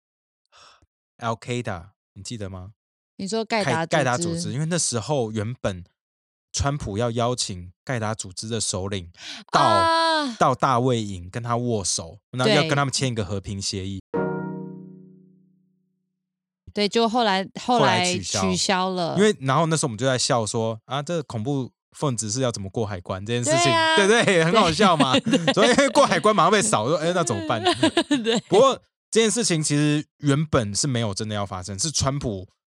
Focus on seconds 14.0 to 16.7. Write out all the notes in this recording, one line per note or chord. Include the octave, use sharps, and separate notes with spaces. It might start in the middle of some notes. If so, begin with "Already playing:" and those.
D#3 F#3 C#4 D#4 A#4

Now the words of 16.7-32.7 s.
对，就后来后后来来取消取消了，因为然后那时候我们就在笑说啊，这个恐怖分子是要怎么过海关这件事情，对啊对对？很好笑嘛。所以过海关马上被扫，说哎，那怎么办？对不过这件事情其实原本是没有真的要发生，是川普